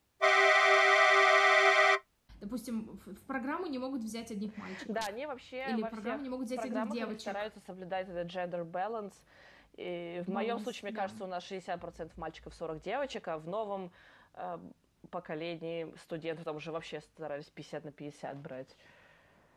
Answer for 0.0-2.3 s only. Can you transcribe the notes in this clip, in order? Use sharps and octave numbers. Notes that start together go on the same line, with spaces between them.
G4 D#5 E5 F#5 C6 D6